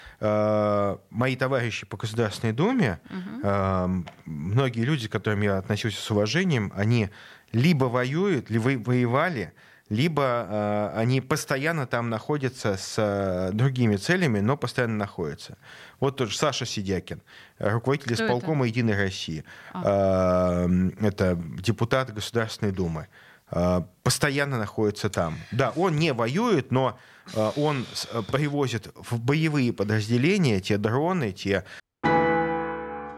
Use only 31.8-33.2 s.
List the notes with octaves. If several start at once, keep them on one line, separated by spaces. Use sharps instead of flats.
D2 E3 B4 B6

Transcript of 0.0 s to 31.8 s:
э, мои товарищи по Государственной Думе, угу. э, многие люди, к которым я относюсь с уважением, они либо воюют, либо воевали, либо э, они постоянно там находятся с э, другими целями, но постоянно находятся. Вот тот же Саша Сидякин, руководитель Кто исполкома это? «Единой России». А. Э, это депутат Государственной Думы. Э, постоянно находится там. Да, он не воюет, но э, он э, привозит в боевые подразделения те дроны, те